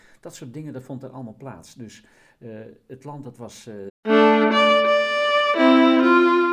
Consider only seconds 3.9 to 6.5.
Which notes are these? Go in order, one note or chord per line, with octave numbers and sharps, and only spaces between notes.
A3 D4
D5
D5
C4 E4
F4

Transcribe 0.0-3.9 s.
Dat soort dingen, dat vond er allemaal plaats. Dus uh, het land dat was